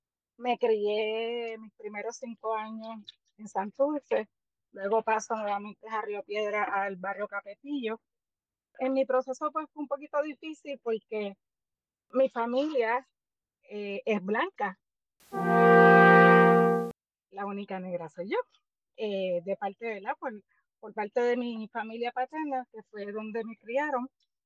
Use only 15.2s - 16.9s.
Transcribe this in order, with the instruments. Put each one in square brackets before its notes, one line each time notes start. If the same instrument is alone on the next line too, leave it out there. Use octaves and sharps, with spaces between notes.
[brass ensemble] F3 A#3 [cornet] G4